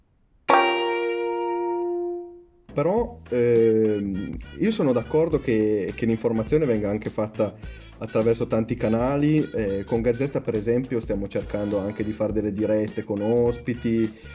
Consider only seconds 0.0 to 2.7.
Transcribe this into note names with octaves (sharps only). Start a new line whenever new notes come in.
C#4 F4 G4 A#4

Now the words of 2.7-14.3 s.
Però ehm, io sono d'accordo che, che l'informazione venga anche fatta attraverso tanti canali. eh, con Gazzetta, per esempio, stiamo cercando anche di fare delle dirette con ospiti.